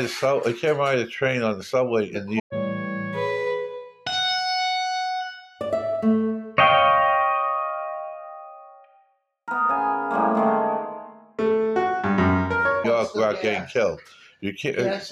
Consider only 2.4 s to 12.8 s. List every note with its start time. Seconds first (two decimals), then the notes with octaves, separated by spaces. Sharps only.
2.52 A2 E3 G3 C#5
3.15 G#4 B4
4.07 F#5
5.61 D5
5.73 E5
6.02 A3
6.58 C#5 D#5 F5 G5
9.48 B3 A#4
9.69 C#3 G#5
10.11 A2 G3 G#3 A#3
10.35 D#3 G#3 A3
11.39 A3
11.76 F#4
12.04 G2
12.18 F#2
12.50 A#4
12.65 C#5